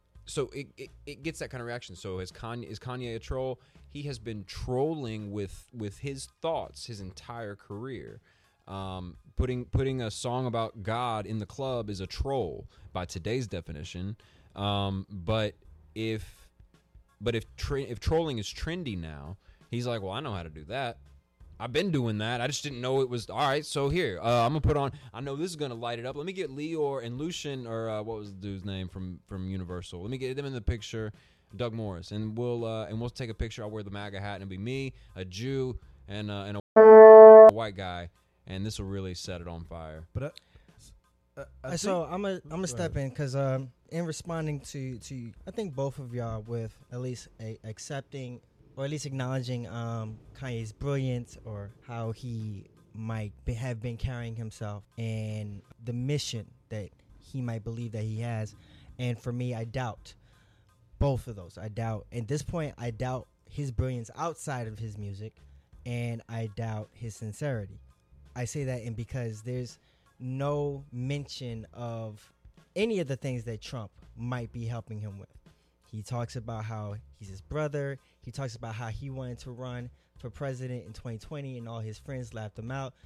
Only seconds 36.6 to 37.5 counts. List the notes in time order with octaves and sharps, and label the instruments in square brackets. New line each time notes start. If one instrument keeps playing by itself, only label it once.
[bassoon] A3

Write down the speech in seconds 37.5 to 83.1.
white guy, and this will really set it on fire. But I, I, I Uh, so think- I'm a I'm gonna step ahead. in because um in responding to to I think both of y'all with at least a, accepting or at least acknowledging um Kanye's brilliance or how he might be, have been carrying himself and the mission that he might believe that he has, and for me I doubt both of those. I doubt at this point I doubt his brilliance outside of his music, and I doubt his sincerity. I say that and because there's no mention of any of the things that Trump might be helping him with. He talks about how he's his brother. He talks about how he wanted to run for president in 2020 and all his friends laughed him out.